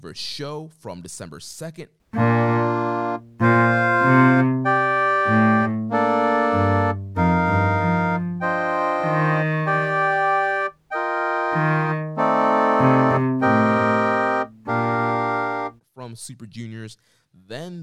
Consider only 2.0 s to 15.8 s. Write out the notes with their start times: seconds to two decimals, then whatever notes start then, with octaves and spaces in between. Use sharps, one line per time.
2.15 A#2 A#3 D4 F4
3.40 A#2 F4 C5 F5
4.03 C3
4.65 G4 D5 G5
5.27 A2
5.90 A#3 D4 A4 D5
6.53 G2
7.16 F2 D#4 A#4 F5
7.48 G2
7.78 F3
8.41 D4 F4 C5 D#5 G5
9.03 D#3
9.66 G4 D5 G5
10.91 F4 A#4 D#5 G5
11.54 D#3
12.16 A3 C4 D#4 A4 D5
12.80 C3
13.11 C3
13.42 A2 C4 G4 A#4 D#5 G5
14.67 A#2 D4 G4 A#4 F5